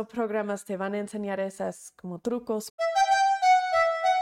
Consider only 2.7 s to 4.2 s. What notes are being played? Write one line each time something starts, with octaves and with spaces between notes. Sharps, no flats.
E5
G5
G5
F#5
E5
F#5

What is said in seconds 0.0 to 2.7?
o programas te van a enseñar esas como trucos